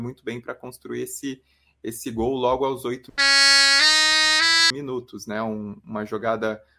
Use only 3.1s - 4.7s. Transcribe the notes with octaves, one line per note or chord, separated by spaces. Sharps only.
C#4
D#4
E4